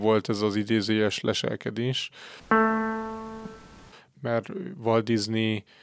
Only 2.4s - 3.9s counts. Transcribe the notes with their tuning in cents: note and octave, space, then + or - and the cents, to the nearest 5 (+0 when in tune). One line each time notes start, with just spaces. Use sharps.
A3 +10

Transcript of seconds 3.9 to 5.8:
mert Walt Disney